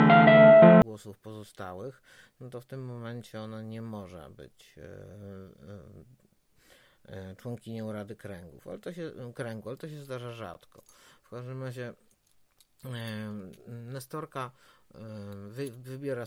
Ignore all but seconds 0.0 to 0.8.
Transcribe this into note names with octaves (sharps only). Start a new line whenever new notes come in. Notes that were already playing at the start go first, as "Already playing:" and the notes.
Already playing: E2 D3 A3
F5
E5
F3 A3